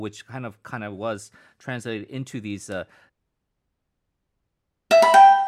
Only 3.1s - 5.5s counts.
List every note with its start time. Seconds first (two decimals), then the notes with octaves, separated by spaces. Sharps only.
4.91 E5
5.02 B5
5.14 G5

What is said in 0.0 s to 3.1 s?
which kind of kind of was translated into these uh,